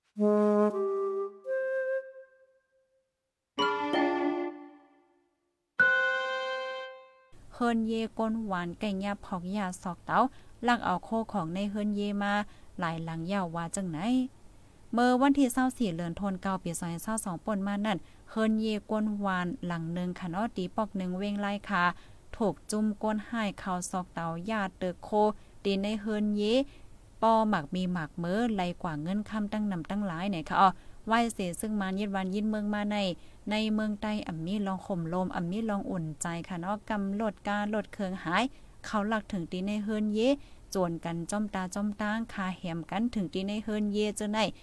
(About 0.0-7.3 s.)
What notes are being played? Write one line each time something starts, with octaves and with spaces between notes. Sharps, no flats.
G#3
G4
C5
D4 G#4 B5 F6
E4 F4 D#5 G5 G7
C5 G5 F#6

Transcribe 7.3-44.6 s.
เฮินเยก้นหวานไก่ยาพอกยาซอกเตาลักเอาโคของในเฮินเยมาหลายหลังยาวว่าจังไหน เมื่อวันที่24เดือนธันวาคมปี 2022ป่นมานั่น เฮินเยกวนหวานหลังหนึ่งค่ะเนาะตีปอกหนึ่งเวงไล่ค่ะถูกจุ่มก้นห้ข่าซอกเตาญาเตอโคดีในเฮินเยปอหมักมีหมักเมือไหลกว่าเงินคำตั้งนำตั้งหลายไหนค่ะอ๋อไหวเสซึ่งมานยิดวันยินเมืองมาในในเมืองใต้อ่ำมีลองข่มลมอ่ำมีลองอุ่นใจค่ะเนาะกำลดการลดเคืองหายเขาหลักถึงตีในเฮินเยจวนกันจ้อมตาจ้อมตางคาแหมกันถึงที่ในเฮิรนเยเจอไหน